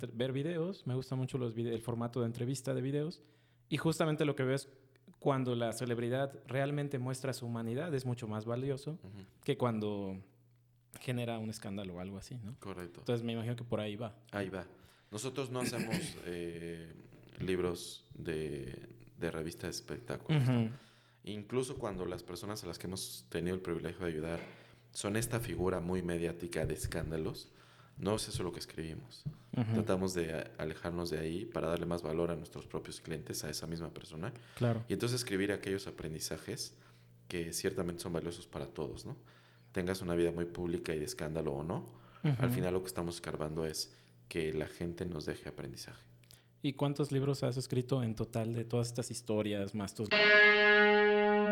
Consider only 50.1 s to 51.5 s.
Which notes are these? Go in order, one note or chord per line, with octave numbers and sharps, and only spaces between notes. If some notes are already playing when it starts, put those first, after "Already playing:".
G#3